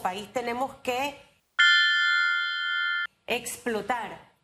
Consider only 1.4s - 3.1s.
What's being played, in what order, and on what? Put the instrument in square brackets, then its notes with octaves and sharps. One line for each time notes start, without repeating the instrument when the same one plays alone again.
[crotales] F6 F#6 A6 C7 G7